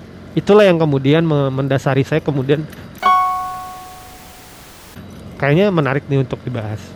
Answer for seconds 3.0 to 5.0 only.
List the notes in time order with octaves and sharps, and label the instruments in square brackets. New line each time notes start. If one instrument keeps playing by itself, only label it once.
[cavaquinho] F#5 C#6